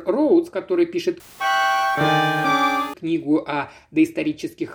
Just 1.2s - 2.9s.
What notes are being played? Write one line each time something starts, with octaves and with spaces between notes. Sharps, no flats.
E5 G5 C#6 F#6
D3 D#3 D5 G5 G#5
C#4 D4 G#4 D6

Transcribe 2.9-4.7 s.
книгу о доисторических